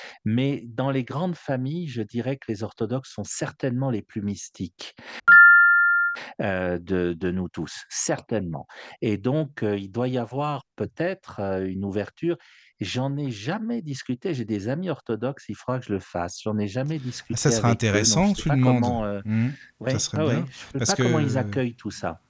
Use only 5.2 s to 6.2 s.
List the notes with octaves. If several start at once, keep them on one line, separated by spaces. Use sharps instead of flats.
F6 A6